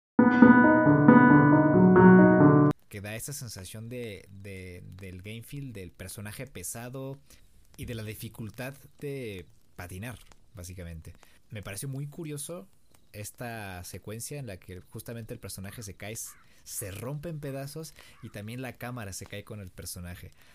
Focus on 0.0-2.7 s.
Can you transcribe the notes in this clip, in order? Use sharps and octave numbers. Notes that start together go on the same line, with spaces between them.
B3
B3
D#4
D3
B3
D3
D#4
F#3
F#3
D#4
D3